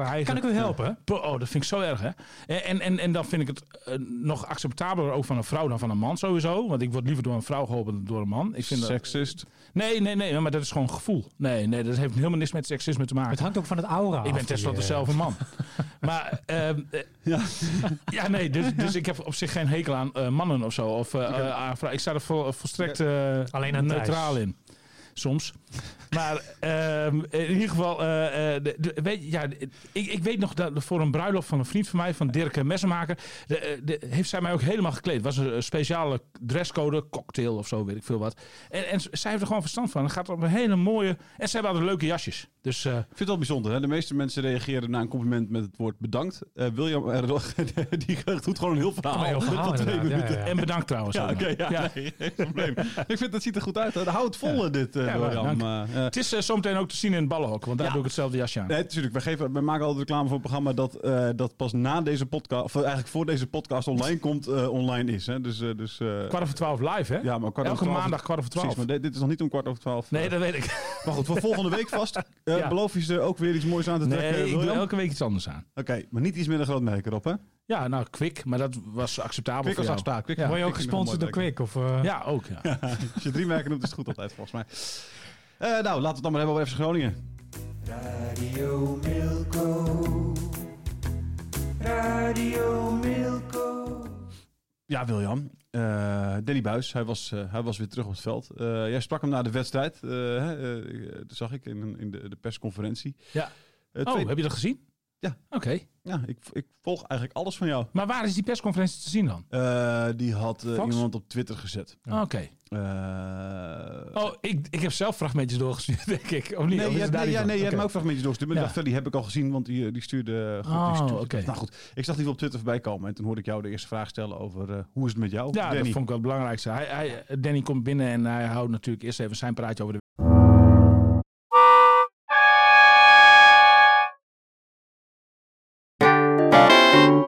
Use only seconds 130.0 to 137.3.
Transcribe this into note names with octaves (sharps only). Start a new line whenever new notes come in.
E2 G#2
B4 A#5 D6
C#5 D5 F#5 G#5
D3 D4 G4
F4 D#5
C2 C#4 D4 F5 B5 C#6 A6
B3 E4 G4 C5 G5
D3 F#4 C#5 B5 C#6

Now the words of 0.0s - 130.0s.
hijgen. Kan ik u helpen? Oh, dat vind ik zo erg, hè? En, en, en dan vind ik het eh, nog acceptabeler ook van een vrouw dan van een man sowieso. Want ik word liever door een vrouw geholpen dan door een man. Ik vind dat- Seksist. Nee, nee, nee, maar dat is gewoon gevoel. Nee, nee, dat heeft helemaal niks met seksisme te maken. Het hangt ook van het aura. Ik ben tenslotte eh, zelf een man. maar ehm, eh, Ja. ja, nee, dus, dus ik heb op zich geen hekel aan eh, mannen of zo. Of, aan vrouwen. ik sta er vol, volstrekt eh, Alleen aan neutraal in. Soms. Maar ehm, in ieder geval, eh, eh, de, de- weet, je, ja, de- ik, ik weet nog dat voor een bruiloft van een vriend van mij, van Dirk Messenmaker, de, eh, de, heeft zij mij ook helemaal gekleed. Het was een speciale dresscode, cocktail of zo, weet ik veel wat. En, en zij heeft er gewoon verstand van. Het gaat op een hele mooie. En zij hebben altijd leuke jasjes. Dus eh, Ik vind het wel bijzonder. Hè? De meeste mensen reageren na een compliment met het woord bedankt. Eh, William die doet gewoon een heel verhaal. Een heel verhaal, Tot twee inderdaad. Ja, minuten. ja, ja. en bedankt trouwens. Ja, oké. ja, Nee, geen probleem. ik vind dat ziet er goed uit. Hè? Hou het vol, dit, eh, Ja, William. Eh, eh, Het is eh, zometeen ook te zien in het ballenhok, want daar Ja. doe ik hetzelfde jasje aan. Nee, natuurlijk. We, geven, we maken altijd reclame voor een programma dat, eh, dat pas na deze podcast, of eigenlijk voor deze podcast online komt, eh, online is. Hè? Dus, eh, dus, eh, Kwart over twaalf live, hè? ja, maar kwart Elke over twaalf- maandag kwart over twaalf. Precies, maar dit, is nog niet om kwart over twaalf. Nee, dat weet ik. Maar goed, voor volgende week vast. Eh, Ja. Beloof je ze ook weer iets moois aan te trekken, Nee, ik doe elke week iets anders aan. Oké, maar niet iets met een groot merk erop, hè? Ja, nou, Kwik, maar dat was acceptabel Kwik was. Kwik- Ja. Word je ook Kwik gesponsord door Quick? Of, eh, Ja, ook. Ja. Als je drie merken noemt, is het goed altijd, volgens mij. Eh, nou, laten we het dan maar hebben over FC Groningen. Radio Milko. Radio Milko. Ja, William. Eh Danny Buis, hij was, eh, hij was weer terug op het veld. Eh, jij sprak hem na de wedstrijd, hè, dat zag ik in, in de, de persconferentie. ja. Oh, twee- heb je dat gezien? Ja. Oké. Ja, ik, ik volg eigenlijk alles van jou. Maar waar is die persconferentie te zien dan? Eh, die had eh, iemand op Twitter gezet. Oké. Eh, Oh, ik, ik heb zelf fragmentjes doorgestuurd, denk ik. Of niet? Nee, Of ja, nee, ja, je hebt me ook fragmentjes doorgestuurd. Maar Ja. dacht, die heb ik al gezien, want die, die stuurde... Goed, Oh, stuurde-. Nou goed, ik zag die op Twitter voorbij komen. En toen hoorde ik jou de eerste vraag stellen over hoe is het met jou, Ja, Danny? dat vond ik wel het belangrijkste. Hij, hij, Danny komt binnen en hij houdt natuurlijk eerst even zijn praatje over de